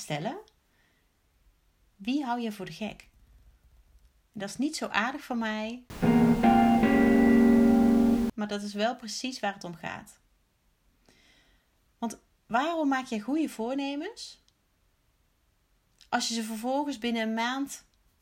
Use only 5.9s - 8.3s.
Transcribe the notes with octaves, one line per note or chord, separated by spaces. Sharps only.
E2 B2 D3 G#3 A#3 A#4
G#3 A#3 C4 F4 G5
G#3 A#3 C#4 G4 C#5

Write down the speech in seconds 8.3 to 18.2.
maar dat is wel precies waar het om gaat. Want waarom maak je goede voornemens als je ze vervolgens binnen een maand